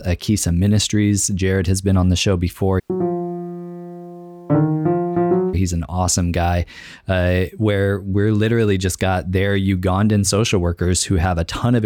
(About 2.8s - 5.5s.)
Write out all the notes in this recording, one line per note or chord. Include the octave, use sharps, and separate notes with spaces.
F#3
F3
D3
D#3
F3
F3
F#3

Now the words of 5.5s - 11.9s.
He's an awesome guy uh, where we're literally just got their ugandan social workers who have a ton of